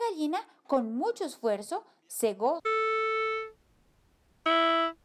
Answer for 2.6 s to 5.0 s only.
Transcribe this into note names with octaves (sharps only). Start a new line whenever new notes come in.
A4
E4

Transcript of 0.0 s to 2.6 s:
gallina, con mucho esfuerzo, cegó